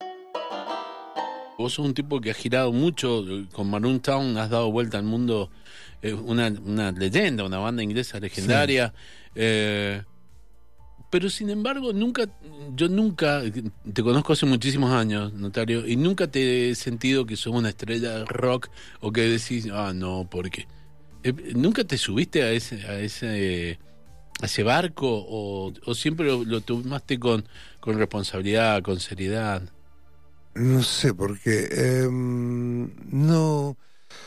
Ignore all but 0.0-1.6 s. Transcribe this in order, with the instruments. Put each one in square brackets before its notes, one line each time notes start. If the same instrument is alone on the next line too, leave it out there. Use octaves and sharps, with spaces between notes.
[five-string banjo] F#4
E4 B4 C#5 D#5
G3 B3 D4 F4
A#3 B3 E4 G4
C4 C5 G5 A5 A#5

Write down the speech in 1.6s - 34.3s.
Vos sos un tipo que ha girado mucho con Maroon Town, has dado vuelta al mundo, eh, una, una leyenda, una banda inglesa legendaria. eh, pero sin embargo, nunca, yo nunca, te conozco hace muchísimos años, notario, y nunca te he sentido que sos una estrella de rock o que decís, ah, no, porque. Eh, ¿Nunca te subiste a ese, a ese, a ese barco o, o siempre lo, lo tomaste con, con responsabilidad, con seriedad? No sé, porque em, no.